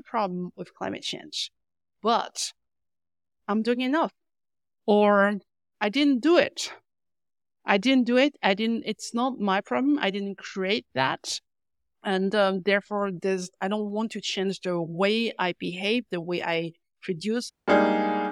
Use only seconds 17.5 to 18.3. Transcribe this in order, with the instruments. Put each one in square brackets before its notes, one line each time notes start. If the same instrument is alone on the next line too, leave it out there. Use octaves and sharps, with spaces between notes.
[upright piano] G3 G#3 A#3 D4 D#4 G#4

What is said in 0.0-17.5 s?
problem with climate change, but I'm doing enough or I didn't do it. I didn't do it. I didn't, it's not my problem. I didn't create that. And um, therefore, there's, I don't want to change the way I behave, the way I produce,